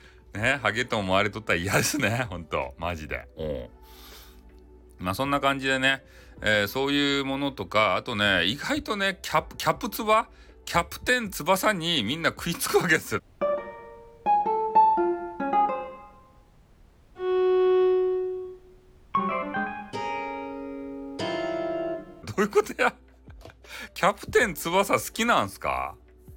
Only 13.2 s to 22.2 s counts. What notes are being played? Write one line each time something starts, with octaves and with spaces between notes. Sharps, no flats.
D5
A#4
G#5
A4
A5
F4
C#4
G#4
C5
F#4
F#3 G3 C#6
C5 D5 E5
D4
G#3 G5
G#5
C#4 G#4 A#4
D#3 F#3 G3 E4 F4